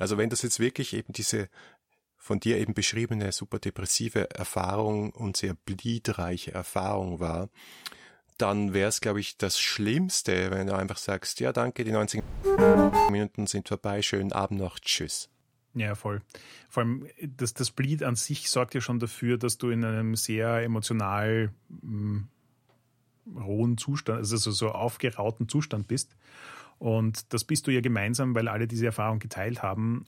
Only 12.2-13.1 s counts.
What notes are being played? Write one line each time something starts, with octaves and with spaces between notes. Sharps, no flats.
G4
G2 G#3 A#4
D4
G#4 A5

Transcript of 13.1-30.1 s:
Minuten sind vorbei, schönen Abend noch, tschüss. Ja, voll. Vor allem, das, das Bleed an sich sorgt ja schon dafür, dass du in einem sehr emotional mh, hm, rohen Zustand, also so aufgerauten Zustand bist. Und das bist du ja gemeinsam, weil alle diese Erfahrung geteilt haben.